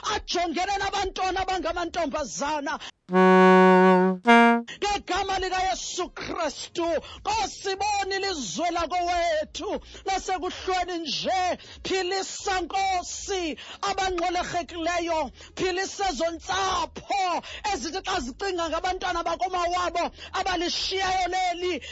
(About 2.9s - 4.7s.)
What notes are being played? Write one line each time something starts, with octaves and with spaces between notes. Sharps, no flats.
F#3
A#3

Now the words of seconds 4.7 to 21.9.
Ngegama likayesu kristu kosiboni ilizwe lakowethu nasekuhlweni nje. Philisa nkosi abangxolerekileyo philisa ezo ntsapho ezithi xa zicinga ngabantwana bakomawabo abalishiyayo leli